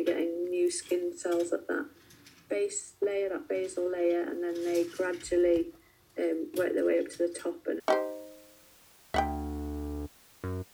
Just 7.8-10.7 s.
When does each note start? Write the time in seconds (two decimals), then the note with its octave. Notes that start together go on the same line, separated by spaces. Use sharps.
7.88 D#4 G4 C5
9.14 D2 E5 F#5 G5
10.44 F#2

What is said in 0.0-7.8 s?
getting new skin cells at that base layer, that basal layer, and then they gradually um, work their way up to the top and